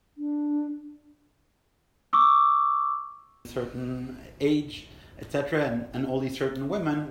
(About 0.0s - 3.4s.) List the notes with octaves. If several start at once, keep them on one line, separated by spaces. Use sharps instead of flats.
D4
C#6 D6 E6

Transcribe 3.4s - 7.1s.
certain age, etc., and, and only certain women.